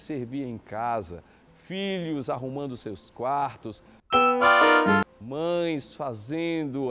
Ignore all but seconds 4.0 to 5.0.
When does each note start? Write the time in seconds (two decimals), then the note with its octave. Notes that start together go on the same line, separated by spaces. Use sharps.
4.13 B3 G5 E6 G7
4.42 B3 F4 D5 G5 F6
4.61 D#4 A#4
4.86 G2 F4 A4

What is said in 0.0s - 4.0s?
servir em casa. Filhos arrumando seus quartos,